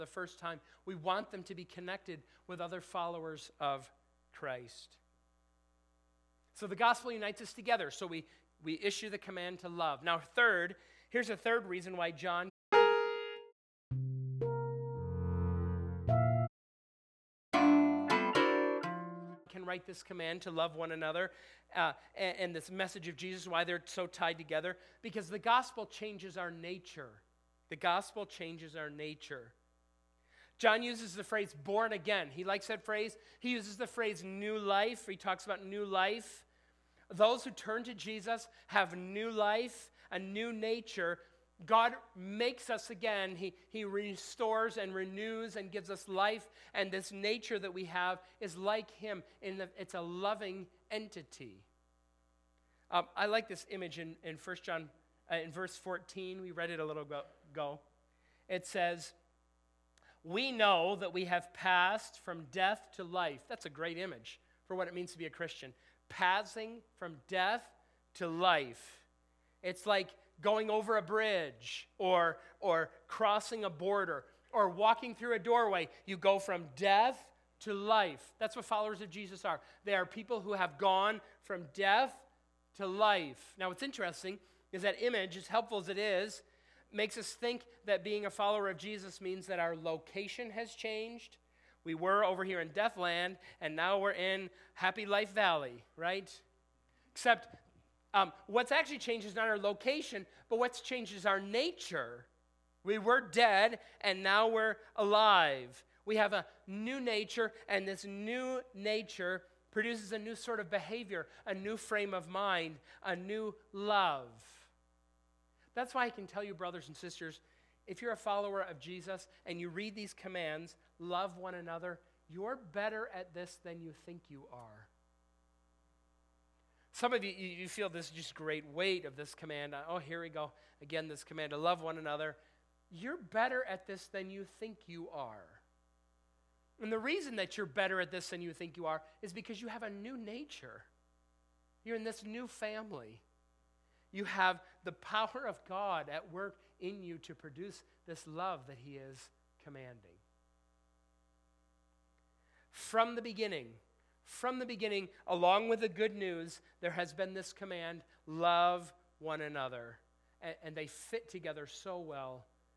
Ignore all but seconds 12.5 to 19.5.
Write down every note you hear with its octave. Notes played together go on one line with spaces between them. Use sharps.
G#4 A#4
C3
A#4
F2
A#2 E5 F5
G2 A#3 D4 F4 E5 F#5
G3 A3 B3 C4 F4 A5
D4 E4 F#4 A#4 C5 D5
F3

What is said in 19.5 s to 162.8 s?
can write this command to love one another uh, and, and this message of Jesus, why they're so tied together. Because the gospel changes our nature. The gospel changes our nature. John uses the phrase born again. He likes that phrase. He uses the phrase new life. He talks about new life. Those who turn to Jesus have new life, a new nature God makes us again. He, he restores and renews and gives us life. And this nature that we have is like Him. In the, it's a loving entity. Um, I like this image in, in 1 John, uh, in verse 14. We read it a little ago. It says, We know that we have passed from death to life. That's a great image for what it means to be a Christian. Passing from death to life. It's like going over a bridge or, or crossing a border or walking through a doorway. You go from death to life. That's what followers of Jesus are. They are people who have gone from death to life. Now, what's interesting is that image, as helpful as it is, makes us think that being a follower of Jesus means that our location has changed. We were over here in Deathland, and now we're in Happy Life Valley, right? Except um, what's actually changed is not our location, but what's changed is our nature. We were dead, and now we're alive. We have a new nature, and this new nature produces a new sort of behavior, a new frame of mind, a new love. That's why I can tell you, brothers and sisters, if you're a follower of Jesus and you read these commands, love one another, you're better at this than you think you are. Some of you, you feel this just great weight of this command. Oh, here we go. Again, this command to love one another. You're better at this than you think you are. And the reason that you're better at this than you think you are is because you have a new nature. You're in this new family. You have the power of God at work in you to produce this love that He is commanding. From the beginning, from the beginning, along with the good news, there has been this command love one another. And, and, they fit together so well.